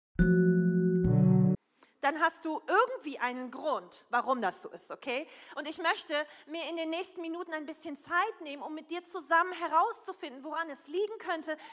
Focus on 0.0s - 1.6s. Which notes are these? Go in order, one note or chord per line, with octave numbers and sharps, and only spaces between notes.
F3 F#3 A3 F#4
B2 D3 F#3